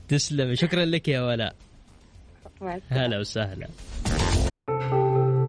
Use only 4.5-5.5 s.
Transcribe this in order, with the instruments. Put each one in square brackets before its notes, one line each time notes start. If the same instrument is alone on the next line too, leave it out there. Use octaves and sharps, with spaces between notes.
[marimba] C3 [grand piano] A4
[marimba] C3 [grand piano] G4
[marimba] C3 [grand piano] A4